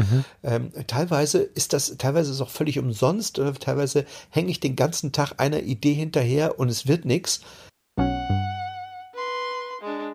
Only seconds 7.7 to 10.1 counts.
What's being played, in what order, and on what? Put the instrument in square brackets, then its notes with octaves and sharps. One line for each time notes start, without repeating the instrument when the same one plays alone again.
[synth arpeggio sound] B1 C#4 [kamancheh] F#5
[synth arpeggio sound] G2
[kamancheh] B4 C6
G#3 D4